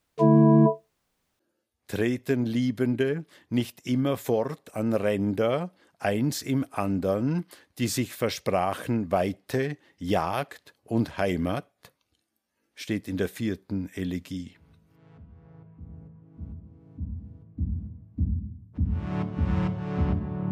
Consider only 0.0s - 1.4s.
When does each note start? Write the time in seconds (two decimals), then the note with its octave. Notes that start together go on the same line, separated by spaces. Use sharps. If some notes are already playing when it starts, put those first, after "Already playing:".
0.20 D3 A3 E4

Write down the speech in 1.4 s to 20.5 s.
Treten Liebende nicht immer fort an Ränder, eins im andern, die sich versprachen Weite, Jagd und Heimat? steht in der vierten Elegie.